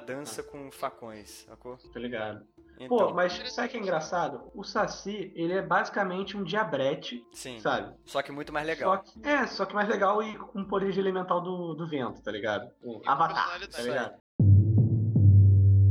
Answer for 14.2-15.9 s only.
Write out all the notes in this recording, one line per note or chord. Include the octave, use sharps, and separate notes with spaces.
G2
A2
A2
G2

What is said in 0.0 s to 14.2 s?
dança com facões, sacou? Tá ligado? Então, Pô, mas sabe o que é engraçado? O Saci, ele é basicamente um diabrete, sim. sabe? Só que muito mais Só legal. que, é, só que mais legal e com poder de elemental do, do vento, tá ligado? Um avatar, tá ligado?